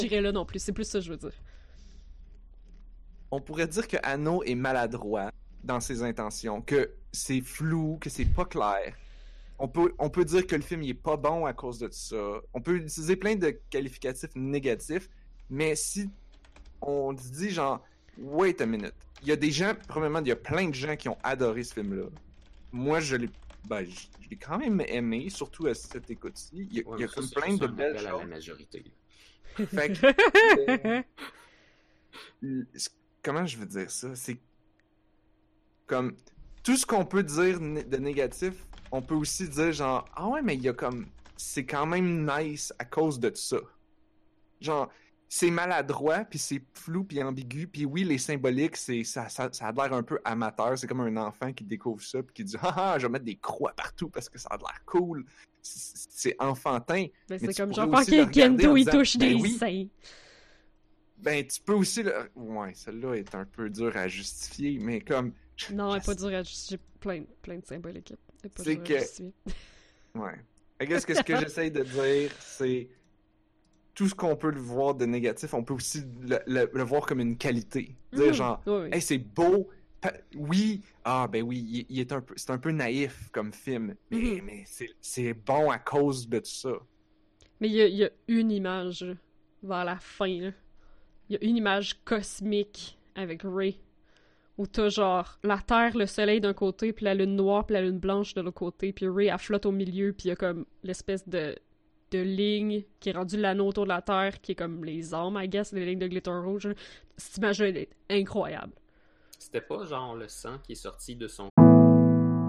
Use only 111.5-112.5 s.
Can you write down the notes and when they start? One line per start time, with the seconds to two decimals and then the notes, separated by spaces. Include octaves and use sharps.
111.57 A2 E3 B3